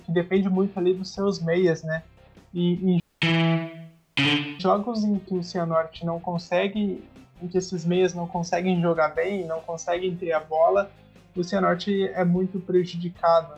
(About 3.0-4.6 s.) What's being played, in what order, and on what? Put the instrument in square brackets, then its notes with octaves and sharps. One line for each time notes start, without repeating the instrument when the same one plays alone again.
[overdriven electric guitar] E3
C#3
D3